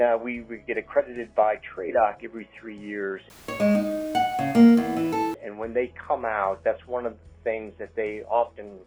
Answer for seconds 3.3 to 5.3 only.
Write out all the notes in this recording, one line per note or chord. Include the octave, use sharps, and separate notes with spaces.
C#5
G#3
D#4
F#5
C#3
A#3
E2
E3
A4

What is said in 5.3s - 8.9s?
and when they come out, that's one of the things that they often